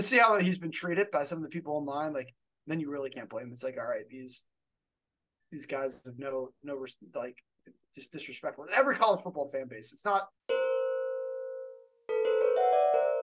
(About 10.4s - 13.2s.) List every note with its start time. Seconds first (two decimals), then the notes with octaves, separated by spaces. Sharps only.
10.49 A#4 C5
12.09 A4 B4
12.25 A#4 C5
12.41 B4 C#5
12.56 E5 F#5
12.72 D5 E5
12.94 A#4 C5